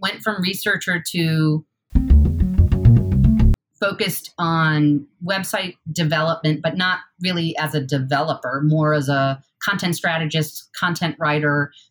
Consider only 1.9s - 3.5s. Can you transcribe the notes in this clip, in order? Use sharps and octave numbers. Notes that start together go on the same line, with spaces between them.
C4
D2
E2
F#3
F2
F#2
A#2
F#2
C2
A3
D1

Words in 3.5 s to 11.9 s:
focused on website development, but not really as a developer, more as a content strategist, content writer,